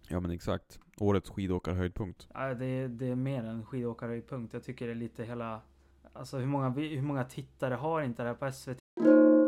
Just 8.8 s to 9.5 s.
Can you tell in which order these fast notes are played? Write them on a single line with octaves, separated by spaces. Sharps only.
F4 A#3 D#4 C5 C#5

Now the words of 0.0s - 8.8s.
Ja men exakt. Årets skidåkarhöjdpunkt. Ja, det, är- det är mer än skidåkarhöjdpunkt. Jag tycker det är lite hela... Alltså hur många, hur många tittare har inte det här på SVT?